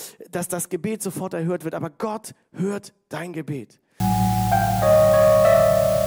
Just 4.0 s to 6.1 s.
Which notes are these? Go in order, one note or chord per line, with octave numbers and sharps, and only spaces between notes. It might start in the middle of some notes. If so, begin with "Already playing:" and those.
Already playing: A1 A2 F#3 F#5 G#5
F5 G5
C#5 D#5
C#5 D#5
D5 E5